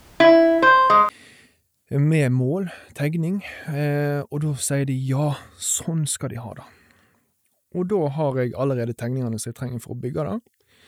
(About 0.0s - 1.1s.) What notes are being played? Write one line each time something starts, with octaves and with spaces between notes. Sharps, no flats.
E4
C5
G#3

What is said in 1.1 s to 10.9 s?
med mål, tegning, eh, og da sier de ja, sånn skal de ha det. Og da har jeg allerede tegningene som jeg trenger for å bygge det,